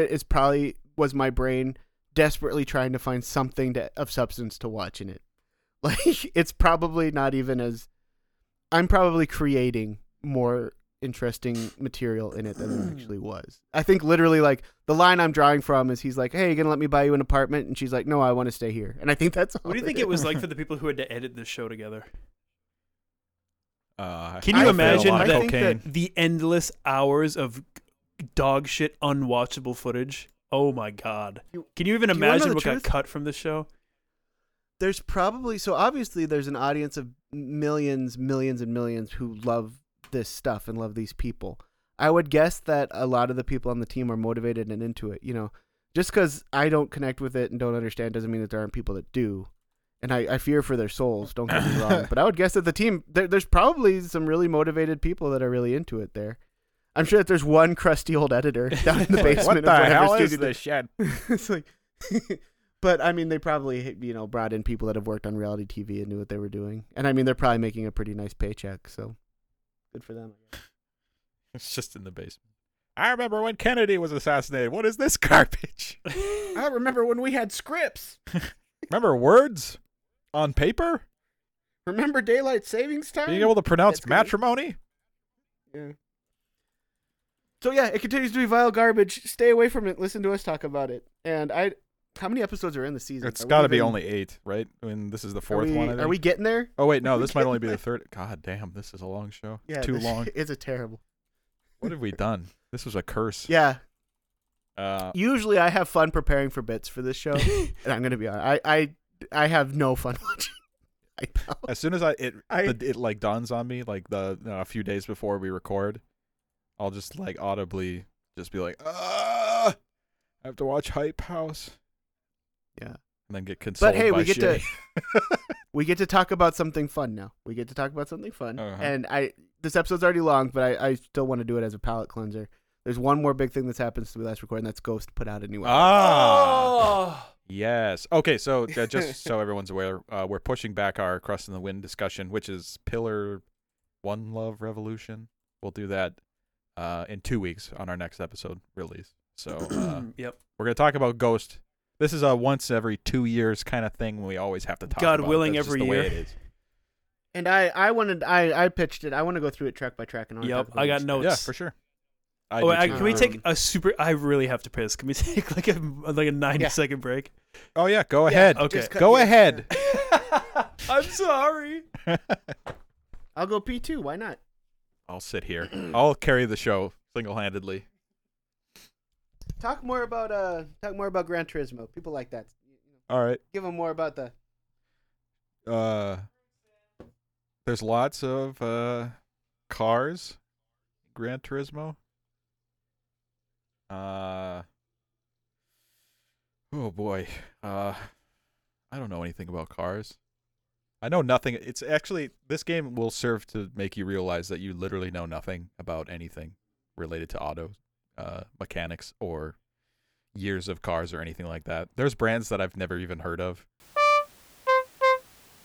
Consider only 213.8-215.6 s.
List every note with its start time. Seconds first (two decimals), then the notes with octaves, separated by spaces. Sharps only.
213.97 D5
214.67 C5
215.02 C5